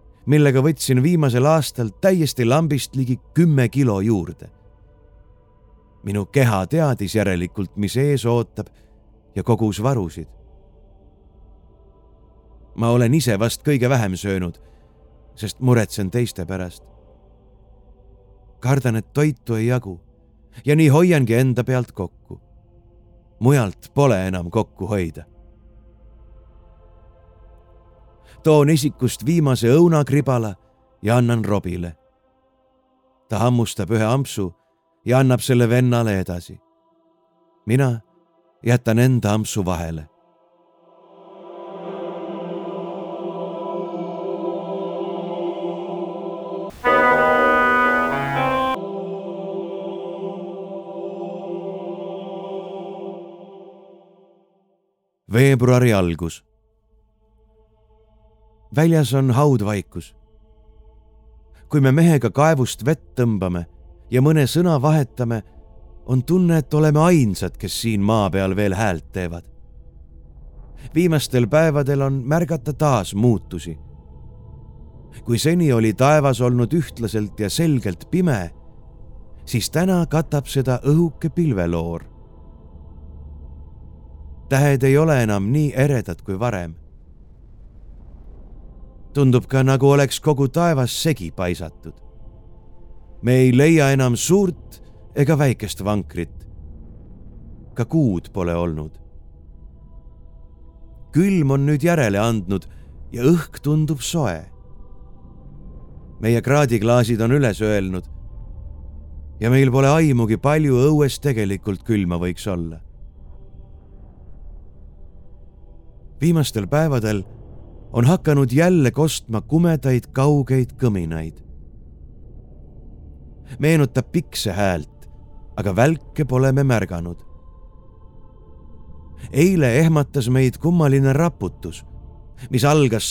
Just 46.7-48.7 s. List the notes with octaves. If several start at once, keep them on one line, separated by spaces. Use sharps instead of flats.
D#2 B3
B3
D#2
B3
D#2
D#2
E2
C#3
E2 C4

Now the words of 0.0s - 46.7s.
millega võtsin viimasel aastal täiesti lambist ligi kümme kilo juurde. minu keha teadis järelikult, mis ees ootab ja kogus varusid. ma olen ise vast kõige vähem söönud, sest muretsen teiste pärast. kardan, et toitu ei jagu ja nii hoiangi enda pealt kokku mujalt pole enam kokku hoida. toon isikust viimase õunakribala ja annan Robile. ta hammustab ühe ampsu ja annab selle vennale edasi. mina jätan enda ampsu vahele